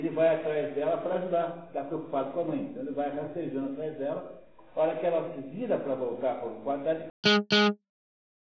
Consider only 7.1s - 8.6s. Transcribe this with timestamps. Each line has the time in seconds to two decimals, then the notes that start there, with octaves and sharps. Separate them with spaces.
7.25 G#3
7.52 G#3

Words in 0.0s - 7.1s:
ele vai atrás dela para ajudar, está preocupado com a mãe. Então ele vai rastejando atrás dela, a hora que ela se vira para voltar para o quarto, dá de